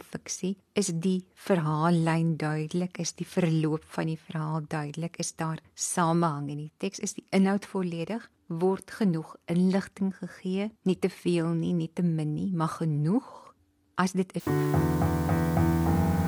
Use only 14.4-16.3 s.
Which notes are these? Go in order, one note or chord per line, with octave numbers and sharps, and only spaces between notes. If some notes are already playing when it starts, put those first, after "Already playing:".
D3 F#4
E2
E2
E2
E2
F#1